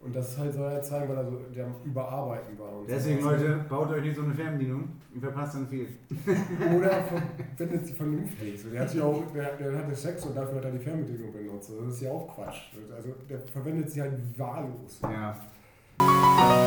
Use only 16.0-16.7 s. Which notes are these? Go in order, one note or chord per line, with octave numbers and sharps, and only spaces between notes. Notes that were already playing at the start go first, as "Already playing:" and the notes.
Already playing: C#3 F#3 B5
C#6
B5
B2 F#3 A#5
D#5